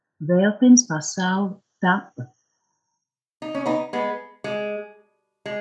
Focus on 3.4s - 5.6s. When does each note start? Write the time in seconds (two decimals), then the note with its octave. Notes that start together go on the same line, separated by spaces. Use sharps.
3.42 D#4
3.55 C#4
3.66 B3 D#4
3.93 G#3 B3
4.44 G#3
5.46 G#3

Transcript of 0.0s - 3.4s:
vēl pirms pasaule tapa.